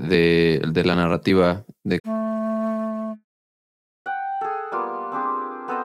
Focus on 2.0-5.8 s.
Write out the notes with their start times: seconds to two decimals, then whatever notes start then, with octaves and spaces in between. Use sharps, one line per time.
2.05 A3
4.06 F#5 G5
4.41 G#4 A4
4.72 G3 A#3 B3 F4
5.12 C4 D4 G4 G#4
5.68 B3 A4 C5 D#5